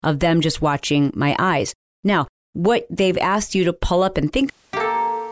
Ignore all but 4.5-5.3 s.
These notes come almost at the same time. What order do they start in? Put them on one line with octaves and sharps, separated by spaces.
G4 A#3 A4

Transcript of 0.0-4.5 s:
of them just watching my eyes. Now, what they've asked you to pull up and think